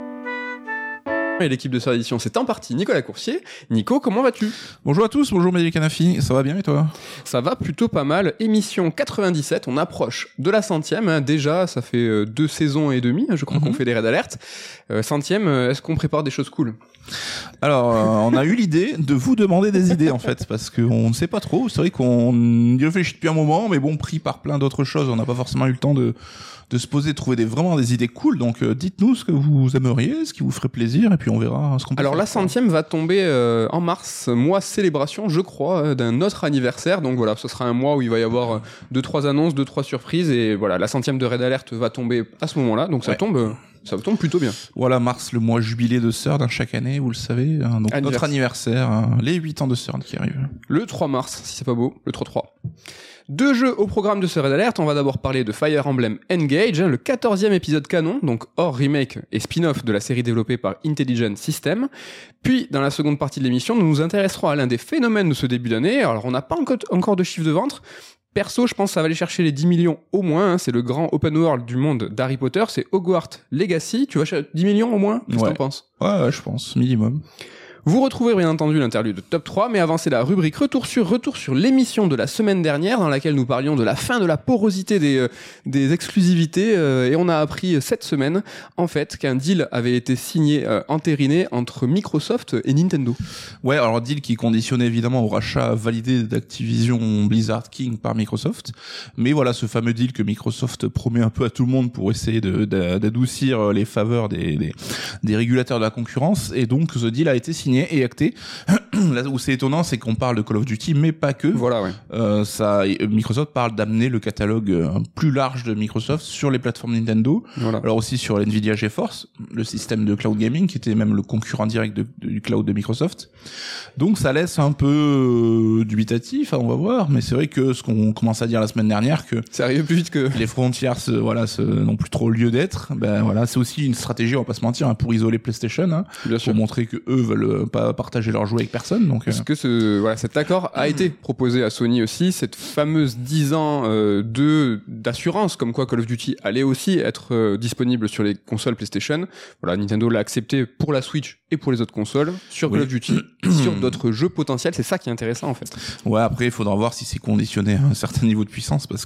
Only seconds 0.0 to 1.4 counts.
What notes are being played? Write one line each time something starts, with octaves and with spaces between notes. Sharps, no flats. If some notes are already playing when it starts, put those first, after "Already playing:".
Already playing: B3 D4
B4
A4
C#4 E4 A4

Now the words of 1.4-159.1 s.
Et l'équipe de Sœur d'édition, c'est en partie Nicolas Coursier. Nico, comment vas-tu? Bonjour à tous, bonjour Mélie Canafi, ça va bien et toi? Ça va plutôt pas mal. Émission 97, on approche de la centième. hein. Déjà, ça fait euh, deux saisons et demie, je crois Mhm. qu'on fait des Red Alert. Euh, centième, euh, est-ce qu'on prépare des choses cool? Alors, euh, on a eu l'idée de vous demander des idées en fait, parce qu'on ne sait pas trop. C'est vrai qu'on y réfléchit depuis un moment, mais bon, pris par plein d'autres choses, on n'a pas forcément eu le temps de de se poser, de trouver des, vraiment des idées cool. Donc, euh, dites-nous ce que vous aimeriez, ce qui vous ferait plaisir, et puis on verra ce qu'on peut Alors faire. la centième va tomber euh, en mars, mois célébration, je crois, euh, d'un autre anniversaire. Donc voilà, ce sera un mois où il va y avoir deux trois annonces, deux trois surprises, et voilà, la centième de Red Alert va tomber à ce moment-là. Donc ça Ouais. tombe, ça tombe plutôt bien. Voilà, mars, le mois jubilé de Third, hein, chaque année, vous le savez. hein, donc, notre Anniversaire. hein, les 8 ans de Third qui arrivent. Le 3 mars, si c'est pas beau, le 3-3. Deux jeux au programme de ce Red Alert. On va d'abord parler de Fire Emblem Engage, hein, le 14e épisode canon, donc hors remake et spin-off de la série développée par Intelligent System. Puis, dans la seconde partie de l'émission, nous nous intéresserons à l'un des phénomènes de ce début d'année. Alors, on n'a pas encore- de chiffre de vente. Perso, je pense que ça va aller chercher les 10 millions au moins. hein. C'est le grand open world du monde d'Harry Potter. C'est Hogwarts Legacy. Tu vas chercher 10 millions au moins? Qu'est-ce que Ouais. t'en penses? Ouais, ouais, je pense, minimum. Vous retrouvez bien entendu l'interlude de Top 3, mais avant c'est la rubrique Retour sur Retour sur l'émission de la semaine dernière dans laquelle nous parlions de la fin de la porosité des, euh, des exclusivités euh, et on a appris cette semaine en fait qu'un deal avait été signé, euh, entériné entre Microsoft et Nintendo. Ouais, alors deal qui est conditionné évidemment au rachat validé d'Activision Blizzard King par Microsoft. Mais voilà, ce fameux deal que Microsoft promet un peu à tout le monde pour essayer d'adoucir euh, les faveurs des, des, des régulateurs de la concurrence. Et donc ce deal a été signé et acté. Là où c'est étonnant, c'est qu'on parle de Call of Duty, mais pas que. Voilà, ouais. Euh, ça, Microsoft parle d'amener le catalogue euh, plus large de Microsoft sur les plateformes Nintendo. Voilà. Alors aussi sur Nvidia GeForce, le système de cloud gaming qui était même le concurrent direct de- du cloud de Microsoft. Donc ça laisse un peu euh, dubitatif, hein, on va voir, mais c'est vrai que ce qu'on commence à dire la semaine dernière que C'est arrivé plus vite que... les frontières se, voilà, se, n'ont plus trop lieu d'être, ben voilà, c'est aussi une stratégie, on va pas se mentir, hein, pour isoler PlayStation, hein, pour montrer que eux veulent euh, pas partager leurs jouets avec personne. Donc euh, que ce, voilà, cet accord a été proposé à Sony aussi, cette fameuse 10 ans euh, de d'assurance, comme quoi Call of Duty allait aussi être euh, disponible sur les consoles PlayStation? Voilà, Nintendo l'a accepté pour la Switch et pour les autres consoles, sur Call Oui. of Duty, sur d'autres jeux potentiels. C'est ça qui est intéressant en fait. Ouais, après, il faudra voir si c'est conditionné à un certain niveau de puissance, parce